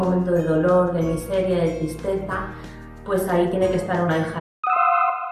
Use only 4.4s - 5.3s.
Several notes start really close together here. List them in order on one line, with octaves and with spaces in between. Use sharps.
D#6 F#5 E6 C6 F5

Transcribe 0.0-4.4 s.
momento de dolor, de miseria, de tristeza, pues ahí tiene que estar una hija